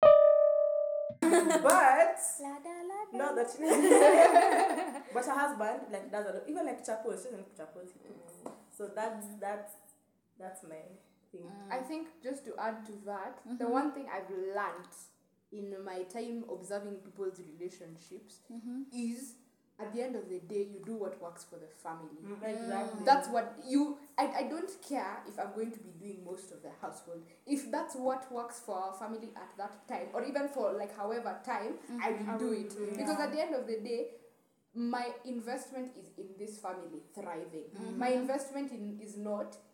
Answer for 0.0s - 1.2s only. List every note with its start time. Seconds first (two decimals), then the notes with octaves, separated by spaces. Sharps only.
0.03 D5 D#5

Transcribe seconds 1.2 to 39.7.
But Lada, lada. not that she but her husband like does a lot. Even like chapels she doesn't cook chapels he cooks. Mm. So that's that's that's my thing. Mm. I think just to add to that, the mm-hmm. one thing I've learned in my time observing people's relationships mm-hmm. is at the end of the day, you do what works for the family. Mm, exactly That's what you. I, I don't care if I'm going to be doing most of the household. If that's what works for our family at that time, or even for like however time, mm-hmm. I will do it. Because at the end of the day, my investment is in this family thriving. Mm-hmm. My investment in, is not